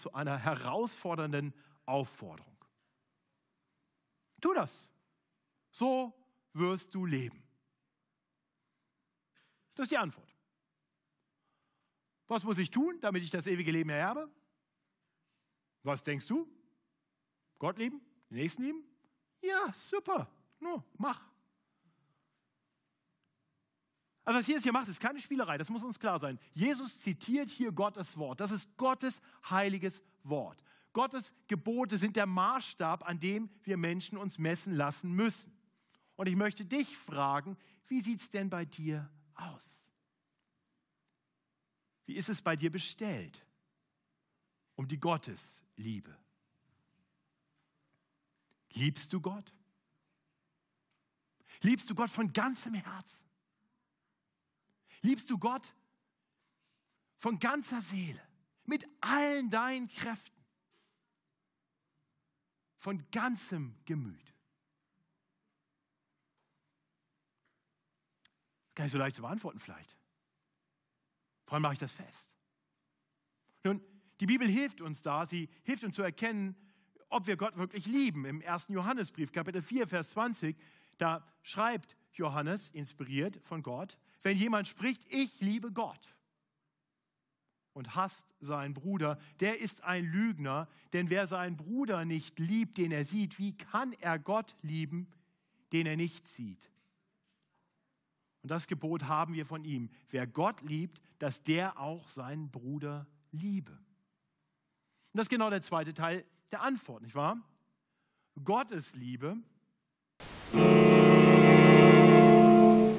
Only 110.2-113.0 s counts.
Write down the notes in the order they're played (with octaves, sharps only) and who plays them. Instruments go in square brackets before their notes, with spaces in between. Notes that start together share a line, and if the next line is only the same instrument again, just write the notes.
[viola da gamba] D#3 F#3 [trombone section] A3 F4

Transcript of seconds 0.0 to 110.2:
zu einer herausfordernden Aufforderung. Tu das. So wirst du leben. Das ist die Antwort. Was muss ich tun, damit ich das ewige Leben ererbe? Was denkst du? Gott lieben? Den Nächsten lieben? Ja, super. No, mach. Aber was Jesus hier macht, ist keine Spielerei, das muss uns klar sein. Jesus zitiert hier Gottes Wort. Das ist Gottes heiliges Wort. Gottes Gebote sind der Maßstab, an dem wir Menschen uns messen lassen müssen. Und ich möchte dich fragen, wie sieht es denn bei dir aus? Wie ist es bei dir bestellt um die Gottesliebe? Liebst du Gott? Liebst du Gott von ganzem Herzen? Liebst du Gott von ganzer Seele, mit allen deinen Kräften, von ganzem Gemüt? Gar nicht so leicht zu beantworten vielleicht. Allem mache ich das fest. Nun, die Bibel hilft uns da, sie hilft uns zu erkennen, ob wir Gott wirklich lieben. Im 1. Johannesbrief, Kapitel 4, Vers 20, da schreibt Johannes, inspiriert von Gott, wenn jemand spricht, ich liebe Gott und hasst seinen Bruder, der ist ein Lügner, denn wer seinen Bruder nicht liebt, den er sieht, wie kann er Gott lieben, den er nicht sieht? Und das Gebot haben wir von ihm. Wer Gott liebt, dass der auch seinen Bruder liebe. Und das ist genau der zweite Teil der Antwort, nicht wahr? Gottes Liebe,